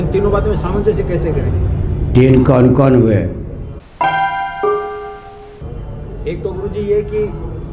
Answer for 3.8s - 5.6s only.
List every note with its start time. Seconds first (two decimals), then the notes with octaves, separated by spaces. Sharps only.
4.01 F5 G5 B5
4.63 G#4